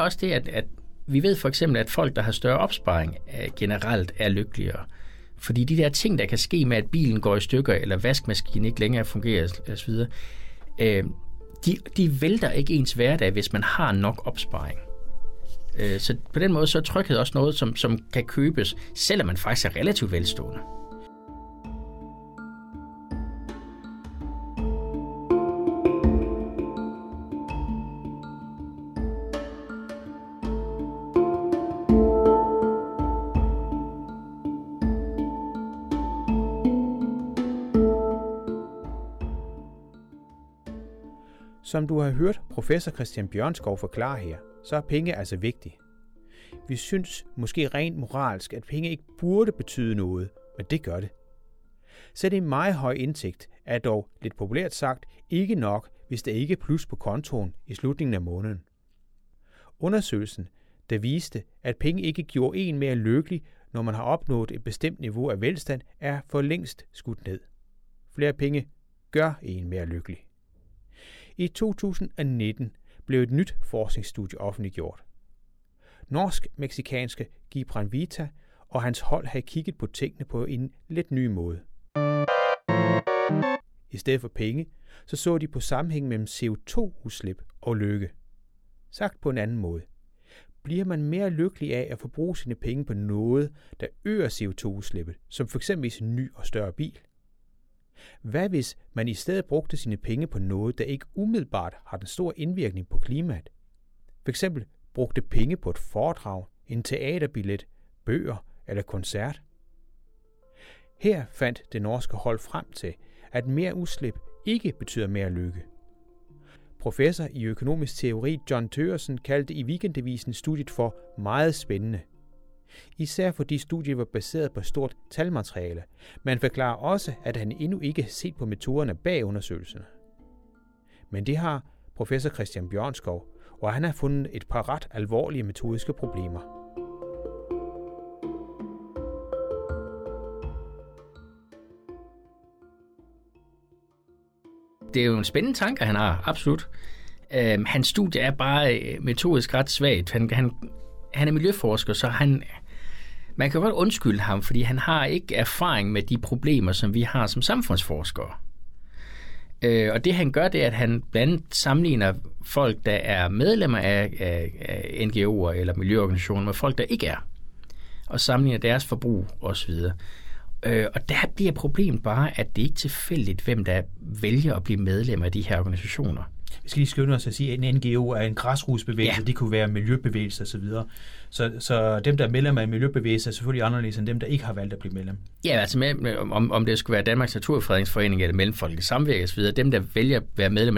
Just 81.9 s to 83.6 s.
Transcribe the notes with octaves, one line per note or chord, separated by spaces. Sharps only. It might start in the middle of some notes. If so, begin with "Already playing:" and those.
D3 D5
B4 C5 D5 D#5 F5 G5
A2 E3 F3 C5 C#5 A#5
F#4 A#4 C#5 D5
D#3 G3
C4 C#5 A5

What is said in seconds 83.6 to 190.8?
I stedet for penge, så så de på sammenhæng mellem CO2-udslip og lykke. Sagt på en anden måde. Bliver man mere lykkelig af at forbruge sine penge på noget, der øger CO2-udslippet, som f.eks. en ny og større bil? Hvad hvis man i stedet brugte sine penge på noget, der ikke umiddelbart har den store indvirkning på klimaet? For eksempel brugte penge på et foredrag, en teaterbillet, bøger eller koncert. Her fandt det norske hold frem til, at mere udslip ikke betyder mere lykke. Professor i økonomisk teori John Tøresen kaldte i weekendavisen studiet for meget spændende– især fordi studiet var baseret på stort talmateriale. Man forklarer også, at han endnu ikke har set på metoderne bag undersøgelserne. Men det har professor Christian Bjørnskov, og han har fundet et par ret alvorlige metodiske problemer. Det er jo en spændende tanke, han har, absolut. Øhm, hans studie er bare øh, metodisk ret svagt. Han, han, han er miljøforsker, så han, man kan godt undskylde ham, fordi han har ikke erfaring med de problemer, som vi har som samfundsforskere. Øh, og det han gør, det er, at han blandt andet sammenligner folk, der er medlemmer af, af, af NGO'er eller miljøorganisationer med folk, der ikke er. Og sammenligner deres forbrug osv. Øh, og der bliver problemet bare, at det ikke er tilfældigt, hvem der vælger at blive medlem af de her organisationer. Vi skal lige skynde os at sige, at en NGO er en græsrodsbevægelse, ja. det kunne være miljøbevægelse osv. Så, så, så dem, der er medlemmer af miljøbevægelse, er selvfølgelig anderledes end dem, der ikke har valgt at blive medlem. Ja, altså med, om, om det skulle være Danmarks Naturfredningsforening eller Mellemfolkeligt Samvirke osv., dem, der vælger at være medlem